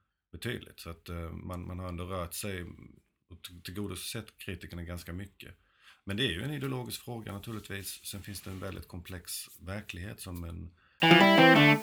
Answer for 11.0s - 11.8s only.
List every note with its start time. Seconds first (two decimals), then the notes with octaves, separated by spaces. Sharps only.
11.03 E3
11.11 F3
11.20 G3 E4
11.38 E3 C4
11.55 D3 A3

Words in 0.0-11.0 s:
betydligt. Så att eh, man, man har ändå rört sig och tillgodosett kritikerna ganska mycket. Men det är ju en ideologisk fråga naturligtvis. Sen finns det en väldigt komplex verklighet som en,